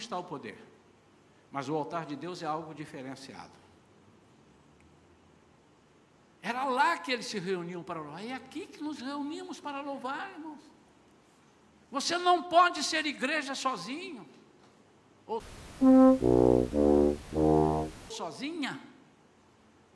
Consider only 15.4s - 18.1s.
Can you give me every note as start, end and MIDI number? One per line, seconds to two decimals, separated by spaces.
15.82 16.10 60
16.21 16.62 35
16.72 17.09 38
17.33 17.83 39